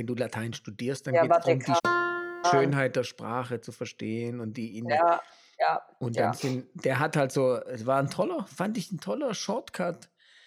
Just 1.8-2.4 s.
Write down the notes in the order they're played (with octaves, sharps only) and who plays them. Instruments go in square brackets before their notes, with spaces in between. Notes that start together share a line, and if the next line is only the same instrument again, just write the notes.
[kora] F4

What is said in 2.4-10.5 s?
Schönheit der Sprache zu verstehen und die in Ja, ja. Und ja. dann sind, der hat halt so, es war ein toller, fand ich ein toller Shortcut.